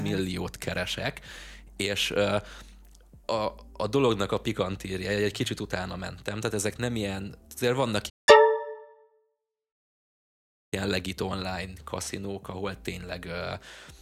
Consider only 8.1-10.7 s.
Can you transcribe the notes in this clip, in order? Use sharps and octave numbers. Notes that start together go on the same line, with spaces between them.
A4 D5 A#5 A6